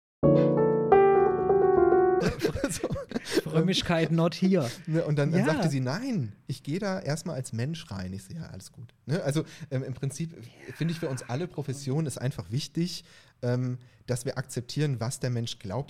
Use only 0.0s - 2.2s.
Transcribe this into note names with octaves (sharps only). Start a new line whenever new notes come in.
D3 F3 A#3 D#4 C#5
B4
A4
G4
F#4
G4
F#4
G4
F#4
F4
F#4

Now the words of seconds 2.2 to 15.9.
so. Frömmigkeit not here. Ne, und dann, dann Ja. sagte sie, nein, ich gehe da erstmal als Mensch rein. Ich so, ja, alles gut. Ne? Also ähm, im Prinzip äh, finde ich für uns alle Professionen ist einfach wichtig, ähm, dass wir akzeptieren, was der Mensch glaubt.